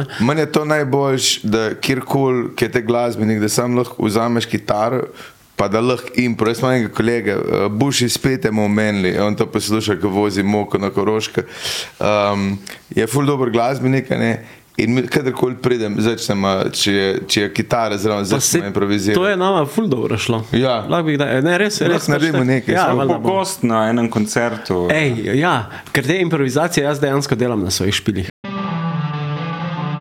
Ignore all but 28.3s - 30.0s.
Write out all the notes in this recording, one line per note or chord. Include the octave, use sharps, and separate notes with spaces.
G3
F3
E3
D3
D3
E3
E3
F3
D3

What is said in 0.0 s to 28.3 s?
Meni je to najboljš, da kjerkoli, ki je te glasbenik, da sam lahko vzameš kitaro. Pa da lahko impro, jaz imam enega kolega, Buši spet je mu omenili, on to posluša, ko vozi moko na koroške. Um, je ful dober glasbenik, ne? In kadarkoli pridem, začnemo, če, je- če je kitara se- začnemo improvizirati. To je nama ful dobro šlo. Ja. Lahko bi kdaj, ne, res, res. Lahko naredimo pač te- nekaj, Ja, bo. Pogost na enem koncertu. Ej, ja, ker te improvizacije jaz dejansko delam na svojih špilih.